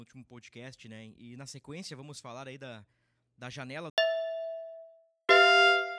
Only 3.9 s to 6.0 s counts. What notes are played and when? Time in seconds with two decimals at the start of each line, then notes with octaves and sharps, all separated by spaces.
3.98 E5
5.29 G4 B4 E5 F5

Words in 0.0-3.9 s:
último podcast, né? E na sequência vamos falar aí da, da janela